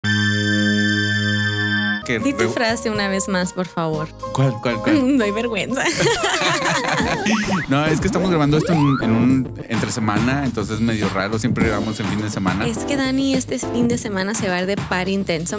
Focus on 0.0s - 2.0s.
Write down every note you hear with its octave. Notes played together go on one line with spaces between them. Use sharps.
G#2 G6 A6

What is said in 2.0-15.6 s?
que. Di tu frase una vez más, por favor. ¿Cuál, cuál, cuál? Doy vergüenza. No, es que estamos grabando esto en, en un entre semana, entonces es medio raro. Siempre grabamos en fin de semana. Es que Dani este fin de semana se va a ir de party intenso.